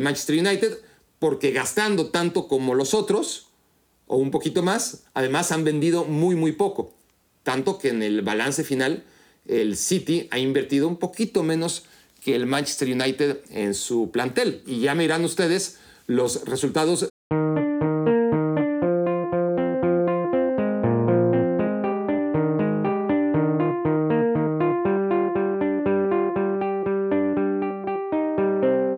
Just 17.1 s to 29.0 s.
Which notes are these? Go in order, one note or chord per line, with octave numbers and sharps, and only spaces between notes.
D#3
D4
D#3
A#3
D#3
D4
F3
F4
F3
C4
F3
F4
C4
G#3
A#2
F3
C4
G#3
G4
D4
D#3
G#3
G4
D4
D#3
F4
D#3
A#3
D#3
F4
G3
F4
G3
D4
G3
F4
G3
G4
G3
D4
G3
G4
G4
D#4
G3
C4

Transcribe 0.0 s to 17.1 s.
Manchester United, porque gastando tanto como los otros, o un poquito más, además han vendido muy, muy poco. Tanto que en el balance final el City ha invertido un poquito menos que el Manchester United en su plantel. Y ya mirarán ustedes los resultados